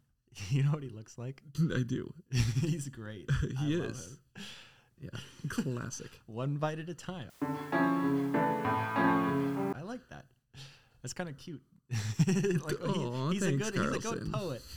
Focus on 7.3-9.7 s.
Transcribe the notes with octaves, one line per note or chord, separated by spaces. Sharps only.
D3
F3 C#4 E4
C#3
E3 A3 D4
A2
F3 A3 C#4
C#3
G3